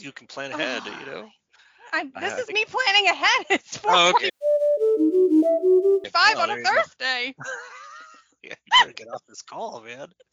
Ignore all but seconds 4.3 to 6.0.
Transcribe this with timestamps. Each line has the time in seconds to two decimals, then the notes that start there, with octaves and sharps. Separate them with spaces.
4.42 D5
4.60 D5
4.79 A4
4.98 D#4
5.12 F#4
5.29 D#4
5.44 E5
5.62 F#4
5.83 G4